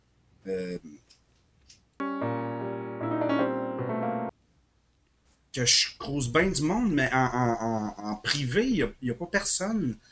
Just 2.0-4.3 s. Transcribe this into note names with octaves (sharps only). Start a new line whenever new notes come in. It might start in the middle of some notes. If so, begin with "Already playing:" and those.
Already playing: G3 C#4
A#2
G3
A#2 E4
D#4
D4
C#4
G3 C4
B2
A3
A#3